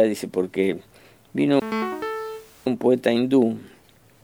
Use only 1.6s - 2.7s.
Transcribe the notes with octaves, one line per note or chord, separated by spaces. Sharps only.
A3
A3
F#4
D#4
A4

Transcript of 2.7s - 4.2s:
un poeta hindú